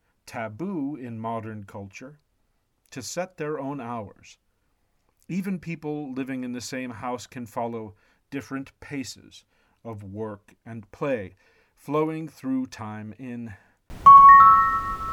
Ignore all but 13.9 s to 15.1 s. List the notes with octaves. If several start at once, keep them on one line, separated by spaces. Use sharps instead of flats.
C#6
C#6
A#6
E6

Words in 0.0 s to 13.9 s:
taboo in modern culture, to set their own hours. Even people living in the same house can follow different paces of work and play, flowing through time in